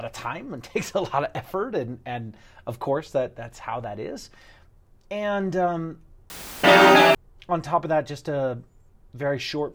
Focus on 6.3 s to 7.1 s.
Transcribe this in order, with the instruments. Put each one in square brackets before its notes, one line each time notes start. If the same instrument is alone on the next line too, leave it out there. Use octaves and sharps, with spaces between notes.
[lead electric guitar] F2 [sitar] F#3 D#4 G4
[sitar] D4 [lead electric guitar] E5 G#5